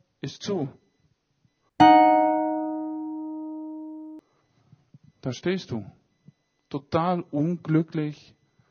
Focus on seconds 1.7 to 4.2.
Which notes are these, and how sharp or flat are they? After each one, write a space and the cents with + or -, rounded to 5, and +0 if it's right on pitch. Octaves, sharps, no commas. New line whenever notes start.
D#4 +0 F#5 -10